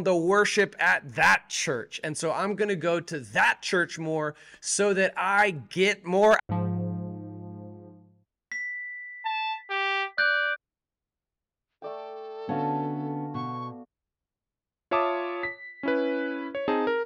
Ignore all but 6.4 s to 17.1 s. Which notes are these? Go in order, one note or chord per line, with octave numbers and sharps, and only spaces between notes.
G#2 F3
B6
A5
G4
D5 F#6 G6
A3 A4 D5 G5
D3 B3 C#4 F#4 F5 A5
B2 C#6
F4 C#5 E5 A5 D6 D#6
B6
C#4 E4 B4
C#5
C4 D#4 G#4 A5
A#4